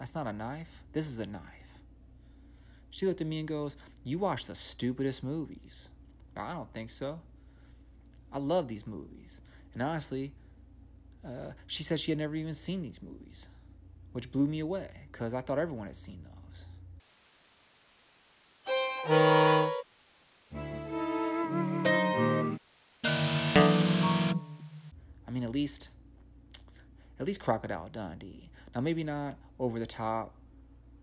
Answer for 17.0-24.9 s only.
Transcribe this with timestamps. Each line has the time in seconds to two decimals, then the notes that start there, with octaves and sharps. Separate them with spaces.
18.67 C5 G5 G6
19.07 D#3 A#4 B4 C#5
20.52 D2 E4
20.88 D#4 E4 A4
21.47 D3 F#3
21.85 D#4 C5
22.13 A#2 D#3 G#3 G4
23.05 D3 D#3 A#3 E4
23.56 D3 E3 F#3 E5 D6 D#6
24.03 A#5 C#6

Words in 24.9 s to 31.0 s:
I mean, at least, at least Crocodile Dundee. Now, maybe not over the top.